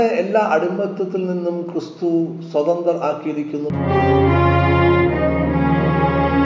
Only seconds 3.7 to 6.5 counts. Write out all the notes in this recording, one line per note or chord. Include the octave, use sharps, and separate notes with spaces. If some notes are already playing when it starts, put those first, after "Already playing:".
Already playing: F2 C#3 F3
G4
F4
D#2 C#3 F3 D#4
C#4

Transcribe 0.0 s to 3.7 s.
എല്ലാ അടിമത്വത്തിൽ നിന്നും ക്രിസ്തു സ്വതന്ത്രർ ആക്കിയിരിക്കുന്നു